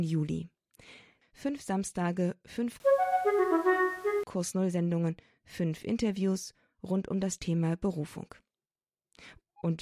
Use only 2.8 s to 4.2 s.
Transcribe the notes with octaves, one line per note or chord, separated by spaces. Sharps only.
C#5
F#5
F#5
G#4
F#4
E4
F#4
G#4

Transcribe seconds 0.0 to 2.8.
Juli. Fünf Samstage, fünf